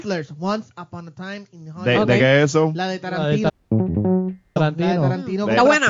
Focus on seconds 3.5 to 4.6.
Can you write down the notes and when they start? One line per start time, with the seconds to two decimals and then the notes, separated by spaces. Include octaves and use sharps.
3.72 A2
3.80 F#3
3.88 E2
3.97 G#2
4.05 F#3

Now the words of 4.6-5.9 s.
Tarantino. La de Tarantino. ¿Está con buena?